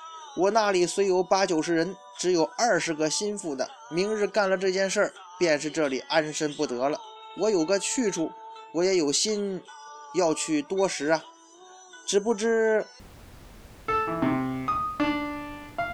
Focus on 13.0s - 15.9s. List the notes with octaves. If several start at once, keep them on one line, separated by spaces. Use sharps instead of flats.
A4
E3
C3
D#6
D4
F5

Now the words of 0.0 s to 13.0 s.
我那里虽有八九十人，只有二十个心腹的。明日干了这件事儿，便是这里安身不得了。我有个去处，我也有心要去多时啊。只不知